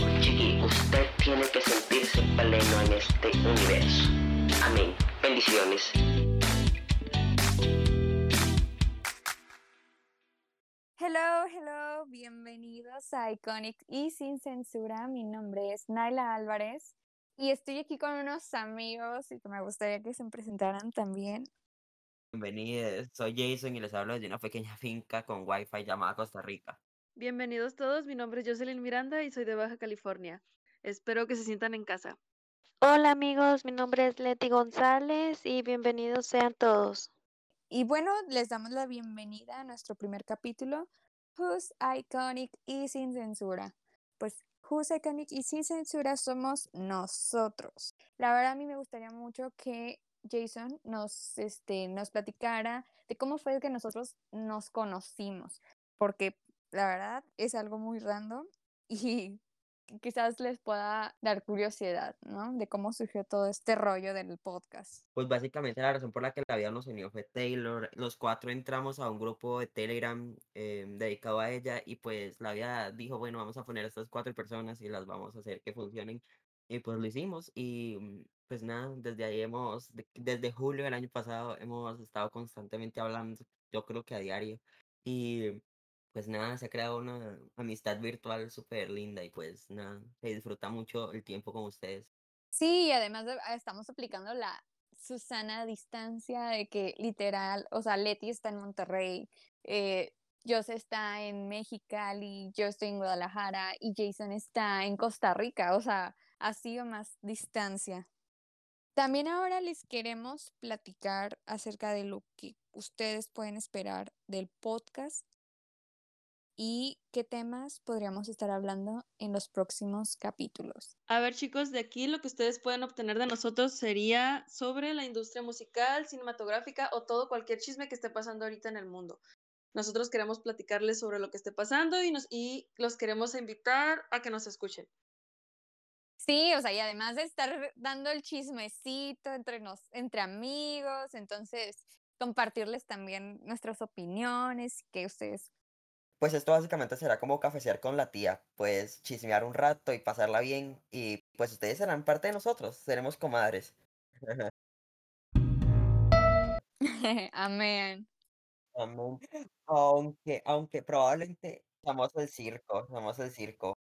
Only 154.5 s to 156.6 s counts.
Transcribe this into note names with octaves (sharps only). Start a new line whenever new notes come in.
B2 C#4
A1
A#3 E5